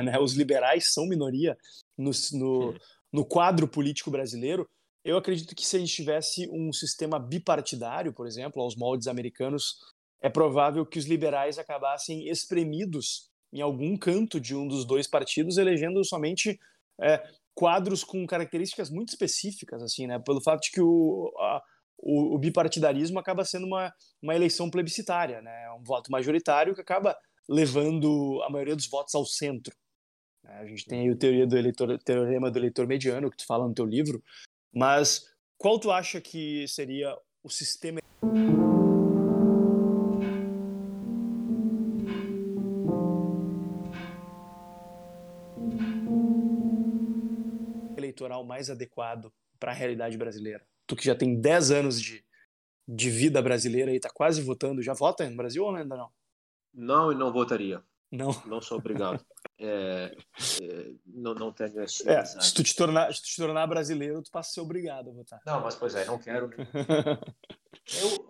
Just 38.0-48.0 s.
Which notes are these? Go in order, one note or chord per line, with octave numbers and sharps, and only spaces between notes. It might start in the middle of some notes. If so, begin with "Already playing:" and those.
A3
D#3
F3
G3
G3
A3
G3
A#3
A3
G3
G3
G3
D#3
F3
A#3
A3
A#3
A3
A3